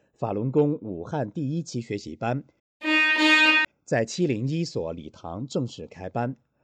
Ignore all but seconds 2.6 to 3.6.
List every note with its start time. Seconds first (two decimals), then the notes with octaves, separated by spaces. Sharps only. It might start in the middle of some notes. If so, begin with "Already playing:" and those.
2.83 D#4
3.17 D#4